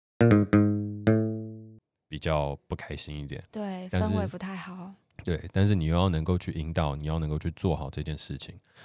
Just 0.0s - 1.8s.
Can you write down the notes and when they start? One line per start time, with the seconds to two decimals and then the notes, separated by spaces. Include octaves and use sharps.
0.21 A#2
0.31 G#2
0.53 G#2
1.07 A2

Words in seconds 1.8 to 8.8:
比较不开心一点，对，氛围不太好。对，但是你又要能够去引导，你要能够去做好这件事情，